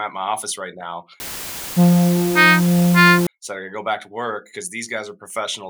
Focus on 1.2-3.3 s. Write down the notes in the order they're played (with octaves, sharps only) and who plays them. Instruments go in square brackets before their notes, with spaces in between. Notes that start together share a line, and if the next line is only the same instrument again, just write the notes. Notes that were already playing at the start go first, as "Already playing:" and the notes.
[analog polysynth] F3
[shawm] D#4
F4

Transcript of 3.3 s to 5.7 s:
so I gotta go back to work because these guys are professional.